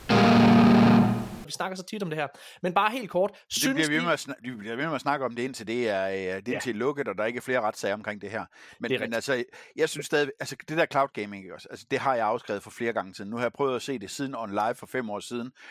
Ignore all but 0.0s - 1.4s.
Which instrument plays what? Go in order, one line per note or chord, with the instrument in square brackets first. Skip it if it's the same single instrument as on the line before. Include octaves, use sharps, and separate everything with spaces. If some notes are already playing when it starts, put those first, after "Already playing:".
[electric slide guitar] A#2 G3 G#3 A#3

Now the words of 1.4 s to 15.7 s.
Vi snakker så tit om det her. Men bare helt kort. Synes det bliver vi med at, snak- vi bliver ved med at snakke om det, indtil det er, øh, det er ja. lukket, og der er ikke flere retssager omkring det her. Men, det men altså, jeg synes stadig, altså det der cloud gaming, også, altså, det har jeg afskrevet for flere gange siden. Nu har jeg prøvet at se det siden on live for fem år siden,